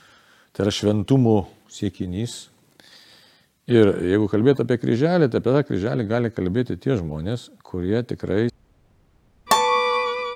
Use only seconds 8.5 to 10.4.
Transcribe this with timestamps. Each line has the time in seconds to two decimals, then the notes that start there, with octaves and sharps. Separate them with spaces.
9.51 B4 A5 C#6 D6